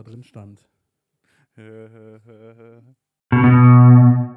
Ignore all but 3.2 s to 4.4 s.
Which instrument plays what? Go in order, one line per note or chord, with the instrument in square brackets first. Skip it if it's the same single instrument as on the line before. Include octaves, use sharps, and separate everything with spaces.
[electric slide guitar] B2
B2